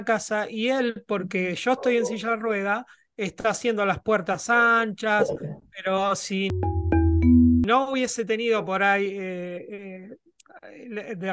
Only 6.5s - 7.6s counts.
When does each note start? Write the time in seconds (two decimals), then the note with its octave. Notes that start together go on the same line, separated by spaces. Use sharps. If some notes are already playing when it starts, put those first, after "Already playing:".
Already playing: F#2
6.63 E2
6.92 E2
7.22 B3